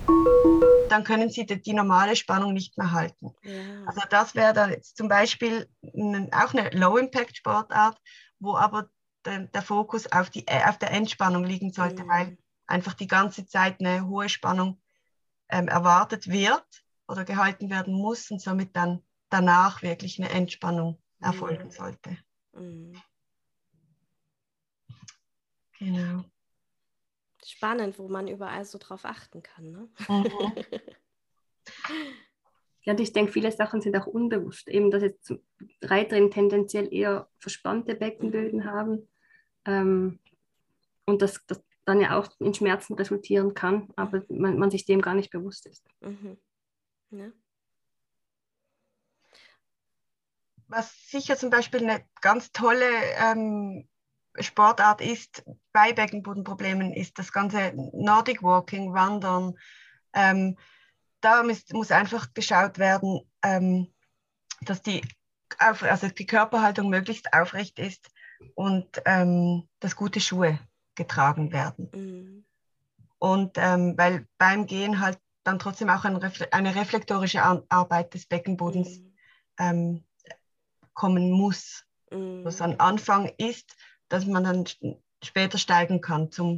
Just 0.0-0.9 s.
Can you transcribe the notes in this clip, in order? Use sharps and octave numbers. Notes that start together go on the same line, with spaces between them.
E4 C#6
B4
E4
B4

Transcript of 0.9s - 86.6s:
dann können sie die, die normale Spannung nicht mehr halten. Ja. Also das wäre dann jetzt zum Beispiel auch eine Low-Impact-Sportart, wo aber der, der, Fokus auf, die, auf der Entspannung liegen sollte, mhm. weil einfach die ganze Zeit eine hohe Spannung ähm, erwartet wird oder gehalten werden muss und somit dann danach wirklich eine Entspannung erfolgen mhm. sollte. Mhm. Genau. Spannend, wo man überall so drauf achten kann. Ne? Mhm. ja, und ich denke, viele Sachen sind auch unbewusst. Eben, dass jetzt Reiterinnen tendenziell eher verspannte Beckenböden haben ähm, und dass das dann ja auch in Schmerzen resultieren kann, aber man, man sich dem gar nicht bewusst ist. Mhm. Ja. Was sicher zum Beispiel eine ganz tolle ähm, Sportart ist bei Beckenbodenproblemen, ist das ganze Nordic Walking, Wandern. Ähm, da muss, muss, einfach geschaut werden, ähm, dass die, also die Körperhaltung möglichst aufrecht ist und ähm, dass gute Schuhe getragen werden. Mhm. Und ähm, weil beim Gehen halt dann trotzdem auch ein eine reflektorische Arbeit des Beckenbodens mhm. ähm, kommen muss. Mhm. Was ein Anfang ist, dass man dann später steigen kann zum